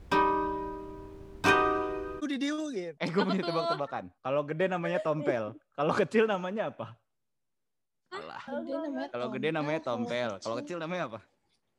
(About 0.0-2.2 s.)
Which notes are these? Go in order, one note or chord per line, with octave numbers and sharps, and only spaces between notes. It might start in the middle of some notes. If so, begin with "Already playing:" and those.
G3 D#4
D#4 F#4 G4 B4 D#5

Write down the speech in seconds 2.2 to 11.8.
gitu. Eh, gue punya tebak-tebakan. Kalau gede namanya tompel. Kalau kecil namanya apa? Alah. Kalau gede namanya tompel. Kalau kecil namanya apa?